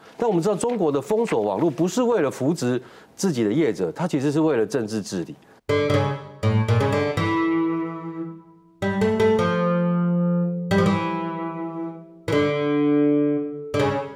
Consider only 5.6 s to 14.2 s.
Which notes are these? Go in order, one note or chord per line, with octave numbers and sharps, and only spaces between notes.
D3
D3
C#3
A2
A#2
C#3
D3
E3
G3
A3
A3
F3
G3
F3
E3
E3
D3
D3
C#3